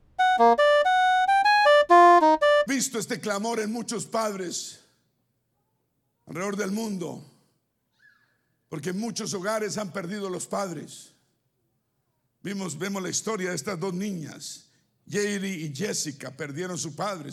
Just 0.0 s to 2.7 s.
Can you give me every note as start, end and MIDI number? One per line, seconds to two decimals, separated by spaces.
0.19 0.36 78
0.39 0.53 58
0.58 0.82 74
0.85 1.24 78
1.28 1.41 79
1.45 1.65 80
1.66 1.81 74
1.90 2.18 65
2.21 2.34 63
2.42 2.61 74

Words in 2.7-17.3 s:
visto este clamor en muchos padres alrededor del mundo, porque muchos hogares han perdido los padres. Vimos, vemos la historia de estas dos niñas Jerry y Jessica perdieron su padre.